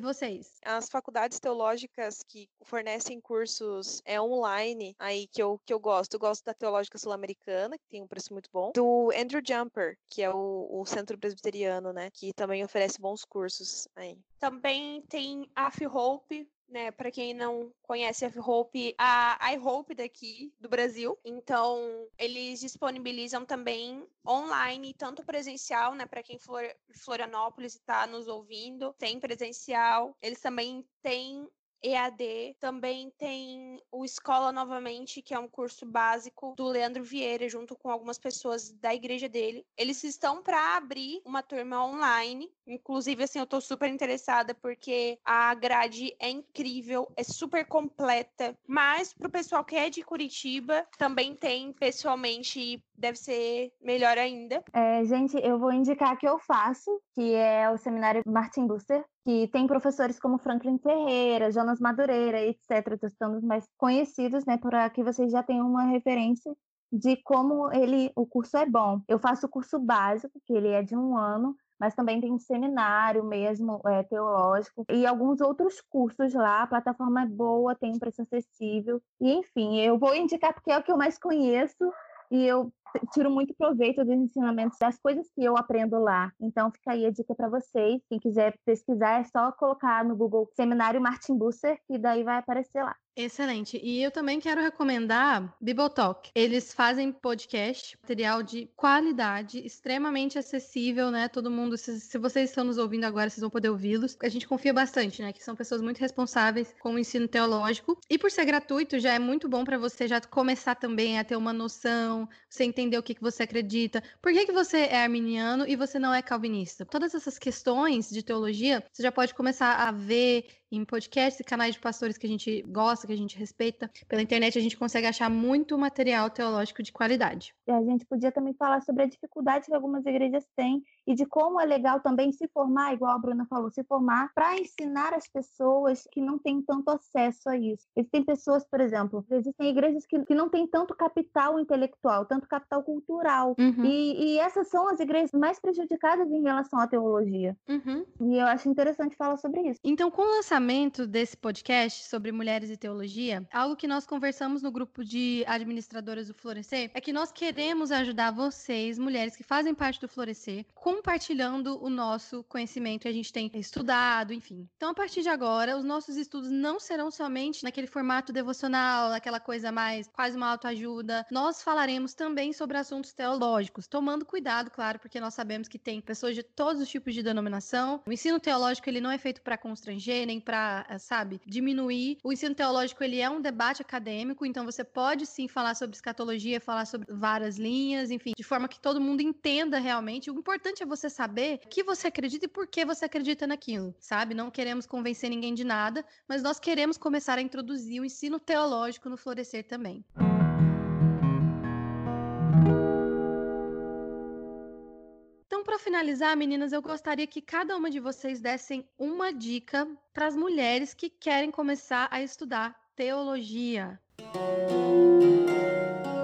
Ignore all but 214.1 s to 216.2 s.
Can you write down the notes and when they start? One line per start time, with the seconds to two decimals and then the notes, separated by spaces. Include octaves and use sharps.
214.19 A3
214.34 F#3
214.68 F3 B3 F4
215.20 D#3 G#3 A#4
215.47 F#3 F5
216.04 C#4